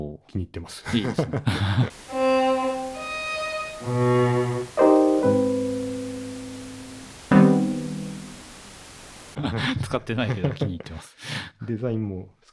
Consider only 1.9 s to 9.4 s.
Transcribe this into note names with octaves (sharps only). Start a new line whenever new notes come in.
C4
D#5
B2
D#4 G4 A#4 C5 D5 D#5
G#2 C4 B4
D#3 G3 B3 C4